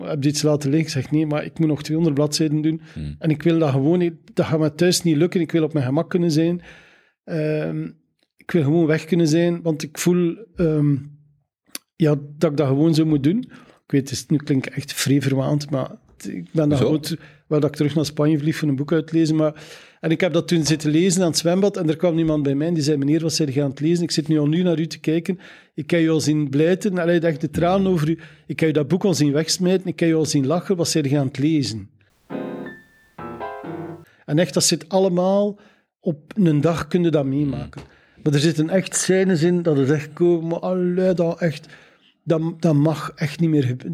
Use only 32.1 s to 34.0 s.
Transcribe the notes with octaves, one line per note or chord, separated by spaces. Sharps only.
C#3 F3 G3 G#3 B3 C4
A6
E2 A#2 E6
G#4 C5 E5 F5 G5 B5
G2 D#3 E3 F4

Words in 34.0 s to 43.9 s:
En echt, dat zit allemaal... Op een dag kun je dat meemaken. Maar er zitten echt scènes in dat het echt komen, maar allee, dat echt... Dat, dat mag echt niet meer gebeuren.